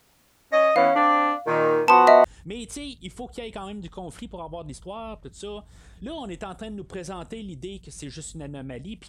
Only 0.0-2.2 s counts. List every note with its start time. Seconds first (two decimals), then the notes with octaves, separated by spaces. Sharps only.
0.52 C#4 D#5
0.76 E3 B3 C#4 F5
0.95 C4 D4
1.47 A#2 D#3
1.88 F3 B3 F#4 A5 C6
2.07 D#5 E5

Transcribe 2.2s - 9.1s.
Mais tu sais, il faut qu'il y ait quand même du conflit pour avoir de l'histoire, tout ça. Là, on est en train de nous présenter l'idée que c'est juste une anomalie, puis